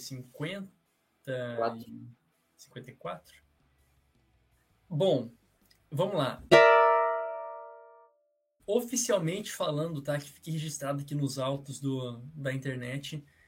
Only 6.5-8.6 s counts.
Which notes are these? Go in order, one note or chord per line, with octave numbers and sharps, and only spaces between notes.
A#4 D5 E5 A#5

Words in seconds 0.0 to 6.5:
50 Quatro. 54? Bom, vamos lá.